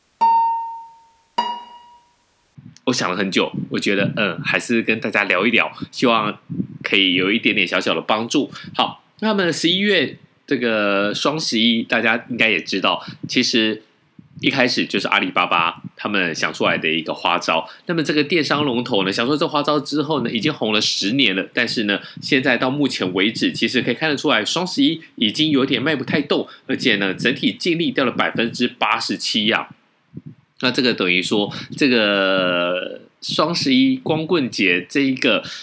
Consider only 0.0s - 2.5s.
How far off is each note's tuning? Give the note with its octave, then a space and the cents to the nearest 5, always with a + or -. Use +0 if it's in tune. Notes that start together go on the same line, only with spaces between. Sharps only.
A#5 -30
A#5 +45